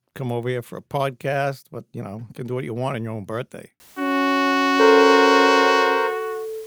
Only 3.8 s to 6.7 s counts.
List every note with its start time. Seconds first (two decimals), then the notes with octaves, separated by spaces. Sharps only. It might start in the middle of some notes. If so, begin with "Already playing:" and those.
3.98 C#4 F#4
4.79 A4 A#4 C5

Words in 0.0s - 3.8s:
come over here for a podcast, but you know, can do what you want on your own birthday.